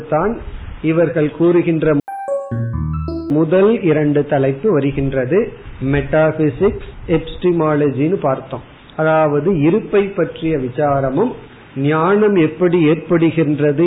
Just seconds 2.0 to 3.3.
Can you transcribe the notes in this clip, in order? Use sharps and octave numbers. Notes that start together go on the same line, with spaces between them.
G5
C#5
A#2
D#2
E6
E4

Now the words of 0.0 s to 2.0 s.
தான் இவர்கள் கூறுகின்ற